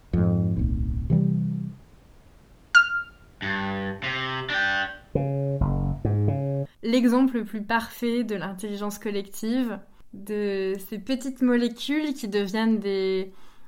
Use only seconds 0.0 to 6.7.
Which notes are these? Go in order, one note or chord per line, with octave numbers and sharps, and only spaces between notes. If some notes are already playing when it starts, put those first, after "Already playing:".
F2 G#2
D1 B1
C3 E3 F#3 G3
F6
G2
C3
D4 G5
C#3
F#1
G#2
C#3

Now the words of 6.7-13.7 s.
l'exemple le plus parfait de l'intelligence collective, de ces petites molécules qui deviennent des,